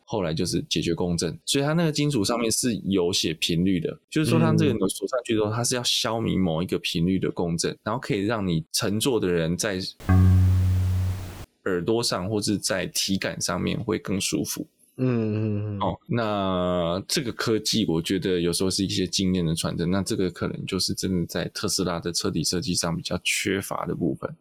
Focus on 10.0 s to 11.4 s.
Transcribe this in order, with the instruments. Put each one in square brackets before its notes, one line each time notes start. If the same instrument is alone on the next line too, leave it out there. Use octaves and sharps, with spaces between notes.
[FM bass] F#2